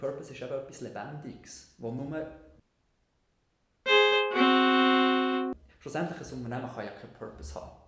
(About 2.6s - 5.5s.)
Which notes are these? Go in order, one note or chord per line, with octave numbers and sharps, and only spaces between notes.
G#4 C5
C4 F#4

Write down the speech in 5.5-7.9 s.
Schlussendlich, ein Unternehmen kann ja keinen Purpose haben.